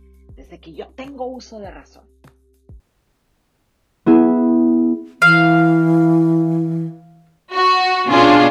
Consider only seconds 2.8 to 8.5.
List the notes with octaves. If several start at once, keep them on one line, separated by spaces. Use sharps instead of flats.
B3 E4 G#4
E3 F5
F#4
B2 C#4 D4 F4 G#4